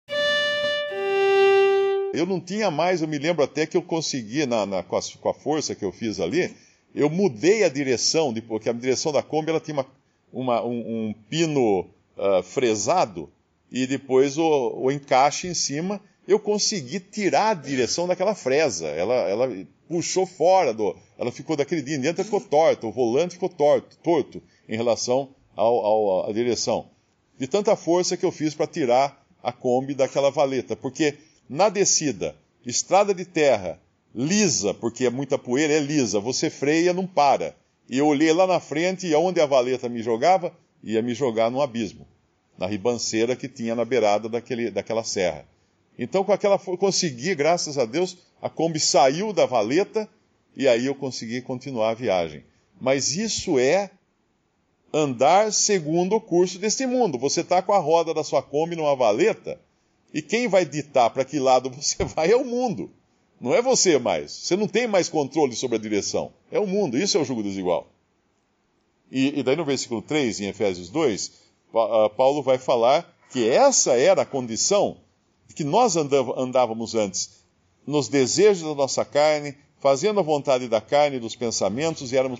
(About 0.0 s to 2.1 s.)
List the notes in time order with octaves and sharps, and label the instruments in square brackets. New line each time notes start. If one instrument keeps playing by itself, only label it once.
[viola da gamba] D5
G4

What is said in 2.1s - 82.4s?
Eu não tinha mais, eu me lembro até que eu consegui, na, na com, a, com, a, força que eu fiz ali, eu mudei a direção, porque a direção da Kombi ela tinha uma, uma, um, um, pino uh, fresado e depois o, o encaixe em cima eu consegui tirar a direção daquela fresa. Ela, ela puxou fora do. Ela ficou daquele dia em ficou torta, o volante ficou torto, torto em relação ao, ao, à direção. De tanta força que eu fiz para tirar a Kombi daquela valeta. Porque na descida, estrada de terra, lisa, porque é muita poeira, é lisa, você freia, não para. E eu olhei lá na frente e aonde a valeta me jogava, ia me jogar no abismo, na ribanceira que tinha na beirada daquele, daquela serra. Então, com aquela, eu consegui, graças a Deus, a Kombi saiu da valeta e aí eu consegui continuar a viagem. Mas isso é andar segundo o curso deste mundo. Você está com a roda da sua Kombi numa valeta e quem vai ditar para que lado você vai é o mundo. Não é você mais. Você não tem mais controle sobre a direção. É o mundo. Isso é o jugo desigual. E, e daí no versículo 3, em Efésios 2, ah, Paulo vai falar que essa era a condição que nós andávamos antes nos desejos da nossa carne, fazendo a vontade da carne e dos pensamentos, e éramos